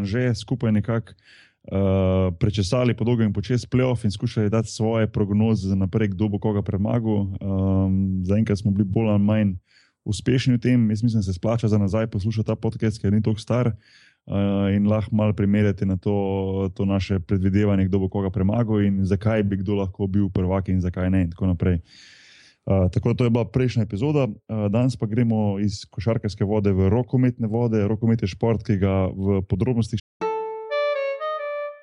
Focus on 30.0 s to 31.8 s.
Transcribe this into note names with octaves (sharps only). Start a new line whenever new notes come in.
A4
D5
C#5
D#5
D5